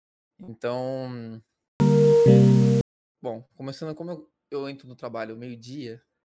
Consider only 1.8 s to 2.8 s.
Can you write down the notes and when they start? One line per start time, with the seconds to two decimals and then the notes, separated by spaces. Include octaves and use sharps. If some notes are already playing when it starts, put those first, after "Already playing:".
Already playing: D3 G3 A#3 A#4
2.26 C3 G3 A#3